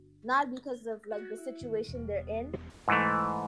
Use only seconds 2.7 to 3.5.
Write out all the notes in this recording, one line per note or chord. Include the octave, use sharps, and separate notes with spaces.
G#2 E3 A3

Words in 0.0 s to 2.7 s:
not because of like the situation they're in,